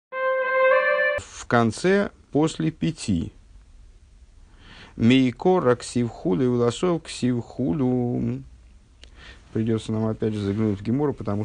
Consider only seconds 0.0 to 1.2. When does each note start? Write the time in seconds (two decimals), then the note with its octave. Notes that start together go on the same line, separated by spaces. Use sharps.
0.14 C5
0.42 C5
0.72 D5